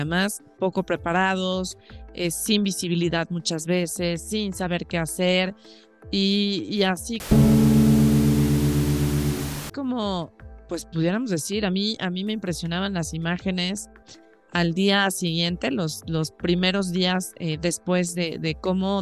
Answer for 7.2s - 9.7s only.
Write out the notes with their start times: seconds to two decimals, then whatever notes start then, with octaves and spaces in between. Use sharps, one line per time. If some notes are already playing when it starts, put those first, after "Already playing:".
7.31 D2 C#3 A3